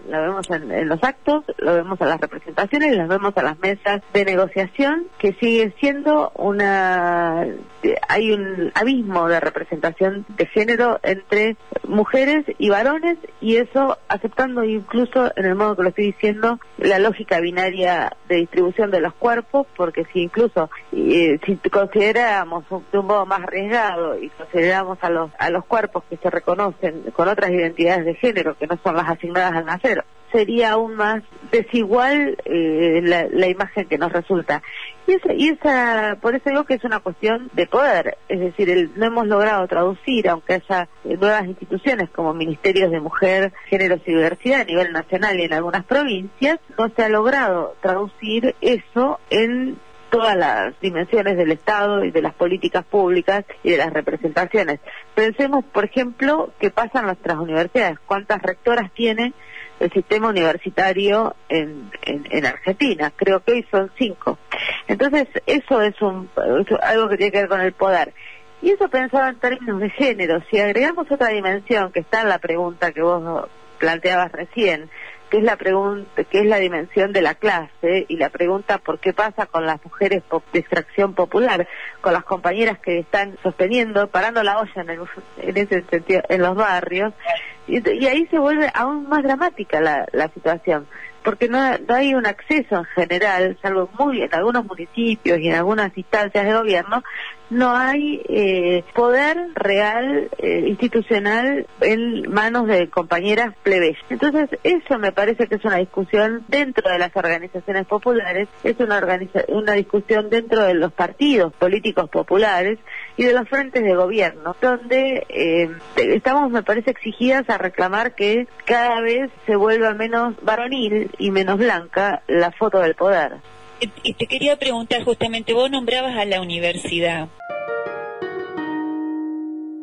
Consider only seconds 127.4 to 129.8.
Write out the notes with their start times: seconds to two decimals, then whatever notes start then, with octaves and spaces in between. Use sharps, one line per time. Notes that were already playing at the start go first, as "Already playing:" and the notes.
Already playing: F5
127.49 D5
127.68 A#4
127.86 G#4
128.22 F#4
128.39 F#4
128.57 D#4